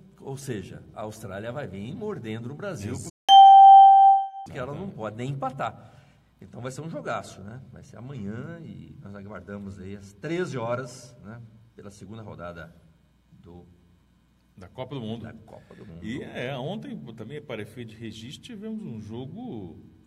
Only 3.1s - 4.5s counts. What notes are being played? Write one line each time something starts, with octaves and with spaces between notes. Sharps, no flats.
G5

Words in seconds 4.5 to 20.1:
porque ela não pode nem empatar. Então vai ser um jogaço, né? Vai ser amanhã e nós aguardamos aí às 13 horas, né? Pela segunda rodada do, Da Copa do Mundo. da Copa do Mundo. E é, ontem também, para efeito de registro, tivemos um jogo